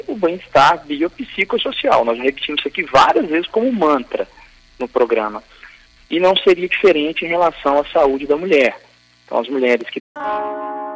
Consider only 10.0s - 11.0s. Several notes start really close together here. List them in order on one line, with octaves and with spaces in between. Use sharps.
D4 C#4 G#3 F4